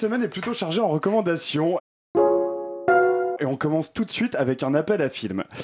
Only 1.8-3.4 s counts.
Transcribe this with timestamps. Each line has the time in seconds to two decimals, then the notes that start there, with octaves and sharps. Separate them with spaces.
2.15 F4 G#4 C#5
2.88 F#4 B4 F5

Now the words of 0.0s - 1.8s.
semaine est plutôt chargée en recommandations